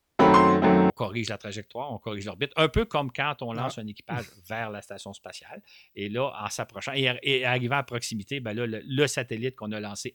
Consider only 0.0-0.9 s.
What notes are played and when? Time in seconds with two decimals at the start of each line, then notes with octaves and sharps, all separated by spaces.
0.19 F#2 D#3 F#3 A3 C4 B5
0.34 C6
0.62 F#2 D#3 F#3 A3 C4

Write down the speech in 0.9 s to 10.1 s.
corrige la trajectoire, on corrige l'orbite, un peu comme quand on lance un équipage vers la station spatiale. Et là, en s'approchant et, arrivant à proximité, ben là, le satellite qu'on a lancé